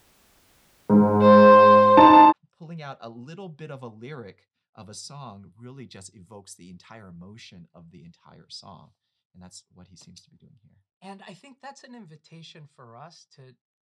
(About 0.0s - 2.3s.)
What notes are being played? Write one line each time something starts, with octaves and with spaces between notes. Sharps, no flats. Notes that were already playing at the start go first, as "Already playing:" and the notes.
G#2
C5
D#4 A5